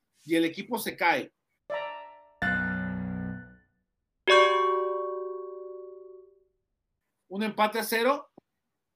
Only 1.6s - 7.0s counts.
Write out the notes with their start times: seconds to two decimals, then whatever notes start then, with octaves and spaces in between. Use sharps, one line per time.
1.70 D5 E5 A#5
2.42 B1 F#2 F5 F#6 A6
4.28 F#4 G4 D5 C#6 G6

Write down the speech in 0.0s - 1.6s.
y el equipo se cae